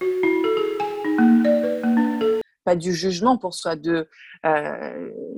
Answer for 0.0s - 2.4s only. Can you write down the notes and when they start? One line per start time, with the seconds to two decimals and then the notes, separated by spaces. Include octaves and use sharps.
0.01 F#4
0.23 E4
0.44 A4
0.57 G#4
0.80 G#5
1.05 D#4
1.18 A#3
1.45 D5
1.63 B4
1.84 A#3
1.97 D4
2.21 A4